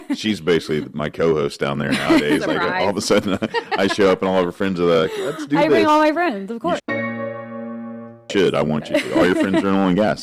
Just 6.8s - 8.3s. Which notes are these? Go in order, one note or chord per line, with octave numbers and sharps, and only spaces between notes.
A#2 C#5 A#6 C#7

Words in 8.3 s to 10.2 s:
should. I want you to. All your friends are in oil and gas.